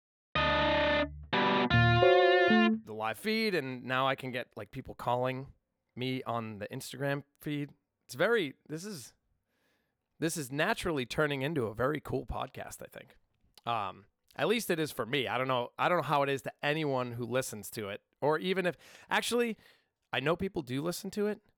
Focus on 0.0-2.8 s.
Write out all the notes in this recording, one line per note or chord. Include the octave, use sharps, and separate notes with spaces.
D2 D4 D#5
B2 G3
D#2 A#2 F4
F#4 C5 C#5
A3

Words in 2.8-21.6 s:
the live feed, and now I can get like people calling me on the Instagram feed. It's very this is this is naturally turning into a very cool podcast. I think, um, at least it is for me. I don't know. I don't know how it is to anyone who listens to it, or even if actually, I know people do listen to it